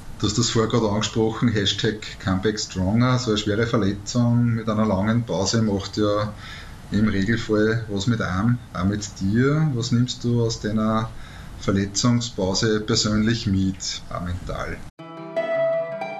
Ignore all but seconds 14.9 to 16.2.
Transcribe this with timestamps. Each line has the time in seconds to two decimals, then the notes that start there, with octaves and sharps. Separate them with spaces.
14.99 E3
15.17 G3
15.36 B3 E5
15.55 C#3
15.73 E3
15.92 G3
16.01 G5